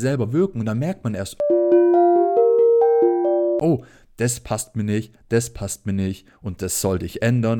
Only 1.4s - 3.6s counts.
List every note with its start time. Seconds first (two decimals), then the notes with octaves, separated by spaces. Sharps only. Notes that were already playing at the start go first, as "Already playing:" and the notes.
Already playing: D5
1.50 F4
1.72 F4
1.94 F5
2.16 G4
2.37 A#4
2.59 A#4
2.81 G5
3.02 F4
3.25 D5